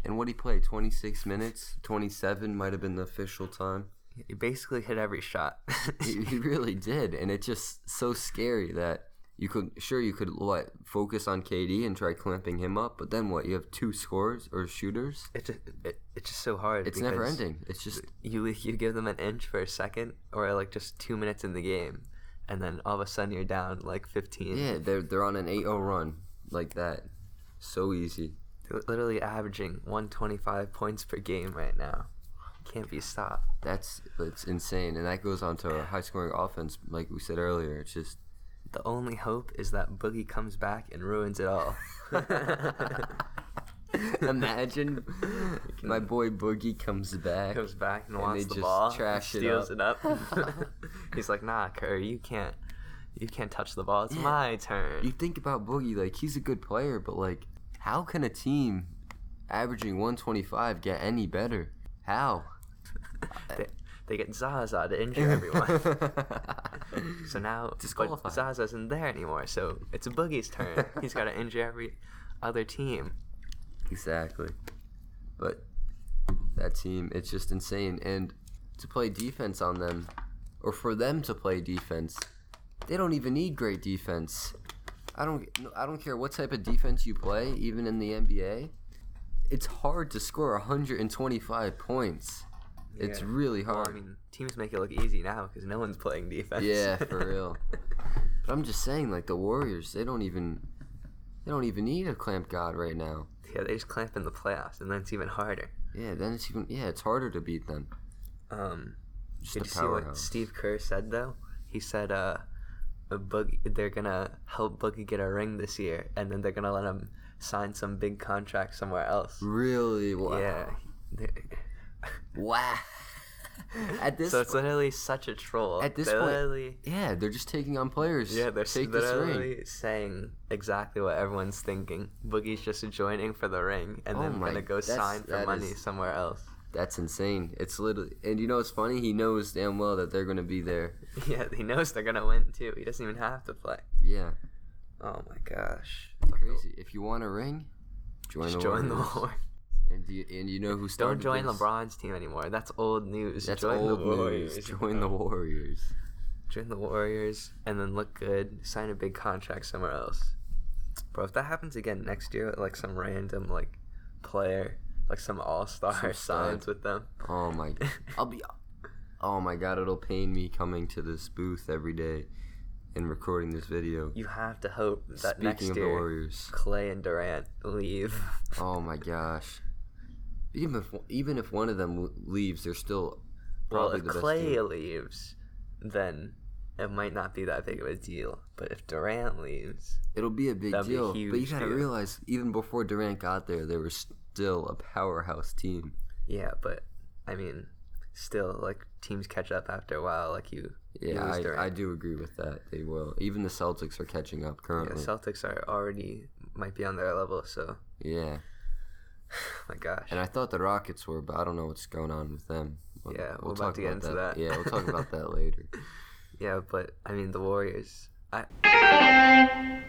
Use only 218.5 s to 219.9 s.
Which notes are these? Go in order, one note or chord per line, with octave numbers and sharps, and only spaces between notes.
G#4
A#4
G4
D4
C4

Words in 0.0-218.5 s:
and what he play? 26 minutes? 27 might have been the official time. He basically hit every shot. he, he really did, and it's just so scary that You could sure you could what focus on KD and try clamping him up, but then what? You have two scorers or shooters. It's just it, it's just so hard. It's never ending. It's just You you give them an inch for a second, or like just two minutes in the game, and then all of a sudden you're down like 15. yeah. They're they're on an 8-0 run like that. So easy. Literally averaging 125 points per game right now. Can't be stopped. That's it's insane, and that goes on to a high scoring offense, like we said earlier. It's just The only hope is that Boogie comes back and ruins it all. imagine my boy Boogie comes back. comes back and, And wants the just ball, trash it steals up. it up. He's like, "Nah, Curry, you can't, you can't touch the ball. It's Yeah. my turn." You think about Boogie, like he's a good player, but like, how can a team averaging 125 get any better? How? they, they get Zaza to injure everyone. so now, Disqualified. Zaza isn't there anymore. So it's Boogie's turn. He's got to injure every other team. Exactly. But that team, it's just insane. And to play defense on them, or for them to play defense, they don't even need great defense. I don't. I don't care what type of defense you play, even in the NBA. It's hard to score 125 points. It's Yeah. really Well, hard. I mean, teams make it look easy now because no one's playing defense. Yeah, for real. But I'm just saying, like the Warriors, they don't even. They don't even need a clamp god right now. yeah, they just clamp in the playoffs, and then it's even harder. Yeah, then it's even yeah, it's harder to beat them. Um, Just Did you see what. Steve Kerr said though? He said, "Uh, Boogie, they're gonna help Boogie get a ring this year, and then they're gonna let him sign some big contract somewhere else." Really? Wow. Yeah. Wow. At this so it's literally such a troll. At this They're point- yeah, they're just taking on players. yeah, they're take literally saying exactly what everyone's thinking. Boogie's just joining for the ring, and Oh then my- gonna go sign for money is- somewhere else. That's insane. It's literally, and you know what's funny? He knows damn well that they're gonna be there. Yeah, he knows they're gonna win too. He doesn't even have to play. Yeah, Oh my gosh, it's crazy. If you want a ring, join Just the join the Warriors. war. And you, and you know who Don't join this? LeBron's team anymore. That's old news. That's join old the Warriors. news. Join the Warriors. Join the Warriors and then look good. Sign a big contract somewhere else. Bro, if that happens again next year, like some random like player, like some all star signs with them. Oh my, I'll be. Oh my god, it'll pain me coming to this booth every day and recording this video. You have to hope that Speaking next of the year Warriors. Klay and Durant leave. Oh my gosh. Even if even if one of them leaves, they're still well, probably if the best Klay leaves, then it might not be that big of a deal. But if Durant leaves, It'll be a big be a deal. but you gotta realize, even before Durant got there, they were still a powerhouse team. yeah, but I mean, still like teams catch up after a while. Like you, you Yeah, lose I. I do agree with that. They will. Even the Celtics are catching up Yeah, currently. Celtics are already might be on their level. So, yeah. my gosh. And I thought the Rockets were, but I don't know what's going on with them. We'll- Yeah, we're about to get into that. Yeah, we'll talk about that later. Yeah, but I mean the Warriors. I,